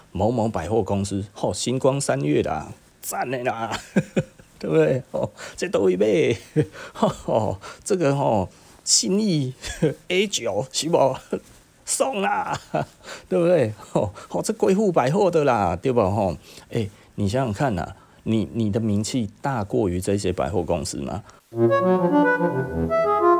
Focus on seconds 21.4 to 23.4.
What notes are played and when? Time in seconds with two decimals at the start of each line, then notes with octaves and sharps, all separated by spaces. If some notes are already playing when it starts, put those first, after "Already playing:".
21.54 A#2
21.70 C#5
21.81 F#3
21.98 F3
22.10 D4
22.24 B4
22.38 F3
22.50 C3
22.67 E2
22.91 E5
23.04 G#4
23.21 F4